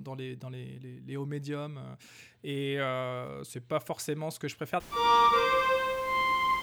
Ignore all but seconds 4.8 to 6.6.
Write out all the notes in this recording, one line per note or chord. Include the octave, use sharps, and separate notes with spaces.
A#4 D6
C5
C6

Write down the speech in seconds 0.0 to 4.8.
les hauts médiums. Et euh, c'est pas forcément ce que je préfère.